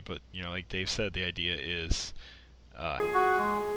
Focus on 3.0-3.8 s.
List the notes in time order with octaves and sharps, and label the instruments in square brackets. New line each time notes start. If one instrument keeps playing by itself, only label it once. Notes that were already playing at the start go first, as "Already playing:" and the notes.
Already playing: [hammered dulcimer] G#4
[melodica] F#4
G#3